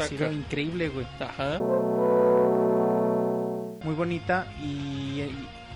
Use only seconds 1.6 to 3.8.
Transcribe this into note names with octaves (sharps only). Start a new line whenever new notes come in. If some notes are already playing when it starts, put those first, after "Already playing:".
Already playing: B2 F#3 A3
C5
B4